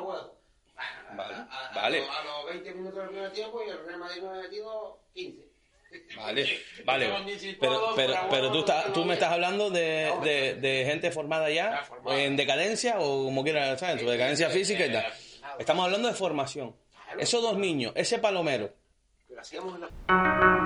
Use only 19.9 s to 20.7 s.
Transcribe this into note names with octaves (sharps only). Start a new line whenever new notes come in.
F#3 F#5
D#4
F#3